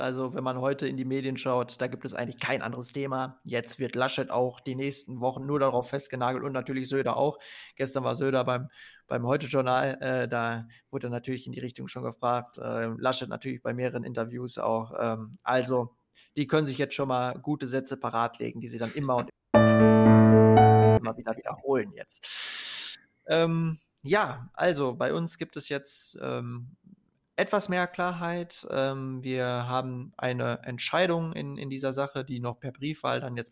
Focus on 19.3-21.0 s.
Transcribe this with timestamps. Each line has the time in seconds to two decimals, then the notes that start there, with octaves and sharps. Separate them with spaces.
19.54 A2 D5
19.80 A3
20.06 A2
20.32 A3
20.57 A2 F#5
20.82 A3